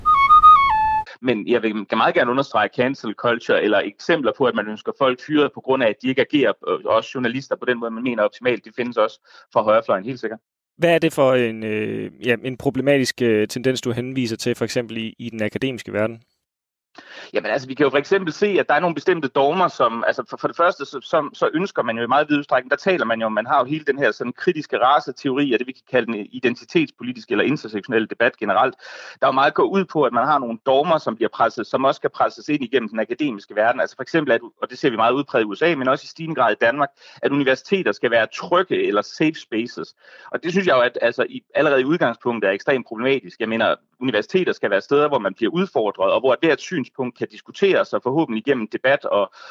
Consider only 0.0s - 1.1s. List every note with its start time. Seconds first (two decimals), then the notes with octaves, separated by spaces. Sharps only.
0.05 D#6
0.14 C#6
0.29 D#6
0.42 D#6
0.56 C#6
0.70 A5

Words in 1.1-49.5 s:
Men jeg vil, kan meget gerne understrege cancel culture eller eksempler på, at man ønsker folk fyret på grund af, at de ikke agerer, øh, også journalister på den måde, man mener optimalt. Det findes også fra højrefløjen, helt sikkert. Hvad er det for en, øh, ja, en problematisk øh, tendens, du henviser til, for eksempel i, i den akademiske verden? Jamen altså, vi kan jo for eksempel se, at der er nogle bestemte dogmer, som, altså for, for det første, så, så, så ønsker man jo i meget vid udstrækning, der taler man jo, man har jo hele den her sådan kritiske raceteori, og det vi kan kalde den identitetspolitiske eller intersektionelle debat generelt, der er jo meget går ud på, at man har nogle dogmer, som bliver presset, som også skal presses ind igennem den akademiske verden. Altså for eksempel, at, og det ser vi meget udpræget i USA, men også i stigende grad i Danmark, at universiteter skal være trygge eller safe spaces. Og det synes jeg jo, at altså, i, allerede i udgangspunktet er ekstremt problematisk. Jeg mener, universiteter skal være steder, hvor man bliver udfordret, og hvor hvert synspunkt kan diskuteres og forhåbentlig gennem debat og,